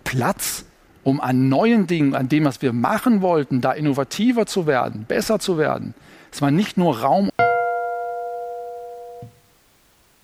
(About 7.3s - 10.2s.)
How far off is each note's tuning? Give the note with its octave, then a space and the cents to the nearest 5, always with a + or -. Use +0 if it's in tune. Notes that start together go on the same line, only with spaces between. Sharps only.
B4 -35 F5 +0